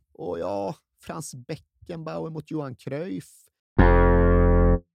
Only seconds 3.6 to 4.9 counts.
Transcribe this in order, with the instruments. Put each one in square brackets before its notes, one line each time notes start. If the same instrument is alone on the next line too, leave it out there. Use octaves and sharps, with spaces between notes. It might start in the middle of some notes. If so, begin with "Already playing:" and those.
[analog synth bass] F1 [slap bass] F2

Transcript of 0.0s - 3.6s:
Och ja, Franz Beckenbauer mot Johan Cruyff,